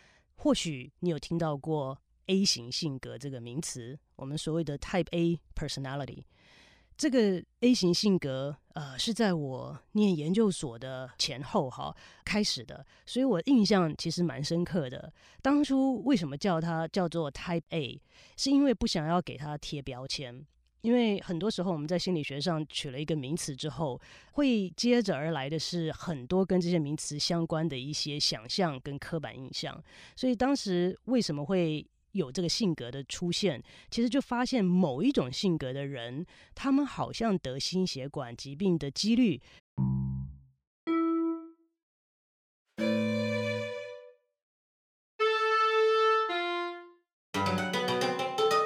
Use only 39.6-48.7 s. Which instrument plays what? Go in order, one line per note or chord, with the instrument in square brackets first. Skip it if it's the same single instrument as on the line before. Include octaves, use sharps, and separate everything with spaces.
[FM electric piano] C2
[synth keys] E4
[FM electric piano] A2 [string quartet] B4 D5 [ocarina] C5
[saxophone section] A4
F4
[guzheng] G2
F#3
F#5
B3
B2
C4
C4
A4
D#5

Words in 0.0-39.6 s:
或许你有听到过。A 型性格这个名词，我们所谓的 Type A personality，这个 A 型性格，呃，是在我念研究所的前后哈开始的，所以我印象其实蛮深刻的。当初为什么叫它叫做 Type A，是因为不想要给它贴标签。因为很多时候我们在心理学上取了一个名词之后，会接着而来的是很多跟这些名词相关的一些想象跟刻板印象。所以当时为什么会有这个性格的出现，其实就发现某一种性格的人，他们好像得心血管疾病的几率